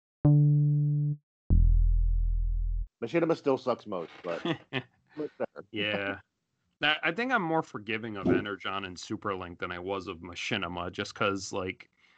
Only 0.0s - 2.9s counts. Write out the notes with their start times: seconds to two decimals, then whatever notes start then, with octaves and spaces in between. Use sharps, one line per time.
0.25 D3
1.50 E1